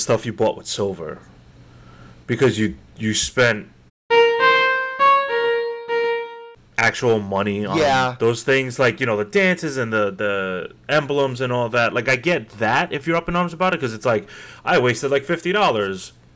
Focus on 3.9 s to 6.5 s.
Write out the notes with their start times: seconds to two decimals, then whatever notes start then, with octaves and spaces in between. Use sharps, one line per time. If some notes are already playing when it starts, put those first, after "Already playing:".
4.11 A#4
4.40 C5
5.00 C#5
5.30 A#4
5.89 A#4